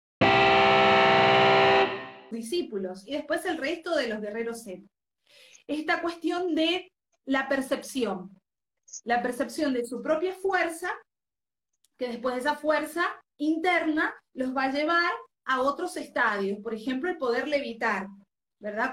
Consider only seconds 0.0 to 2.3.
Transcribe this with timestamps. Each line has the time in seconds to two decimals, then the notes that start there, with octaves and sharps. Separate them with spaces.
0.23 E4 G4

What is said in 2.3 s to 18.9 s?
discípulos, y después el resto de los guerreros Z esta cuestión de la percepción, la percepción de su propia fuerza, que después de esa fuerza interna los va a llevar a otros estadios, por ejemplo, el poder levitar, ¿verdad?